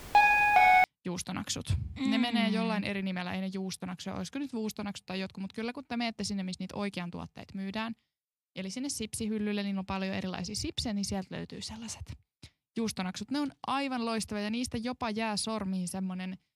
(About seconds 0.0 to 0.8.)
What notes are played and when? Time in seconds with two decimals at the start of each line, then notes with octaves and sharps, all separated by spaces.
0.15 G#5
0.56 F#5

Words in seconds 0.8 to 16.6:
juustonaksut. Mm. Ne menee jollain eri nimellä, ei ne juustonaksuja, olisiko nyt juustonaksut tai jotkut, mutta kyllä kun te menette sinne, missä niitä oikean tuotteet myydään, eli sinne sipsihyllylle, niin on paljon erilaisia sipsejä, niin sieltä löytyy sellaiset juustonaksut. Ne on aivan loistavia ja niistä jopa jää sormiin semmoinen